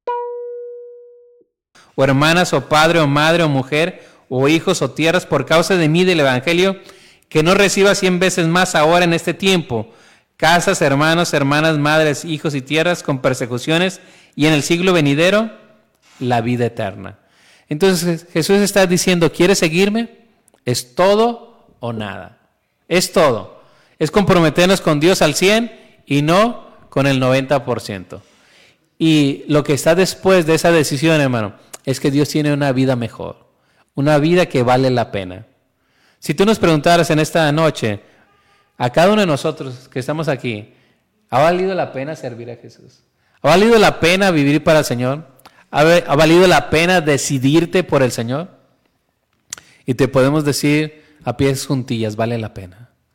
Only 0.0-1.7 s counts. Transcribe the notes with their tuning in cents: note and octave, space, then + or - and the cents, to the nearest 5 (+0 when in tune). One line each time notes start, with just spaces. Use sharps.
B4 -40